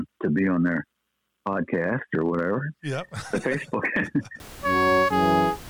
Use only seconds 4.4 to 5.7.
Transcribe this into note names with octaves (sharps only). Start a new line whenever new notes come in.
F#2 F#3 C#5
F#2 E3 G#4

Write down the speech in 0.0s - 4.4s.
to be on their podcast or whatever. Yep. Facebook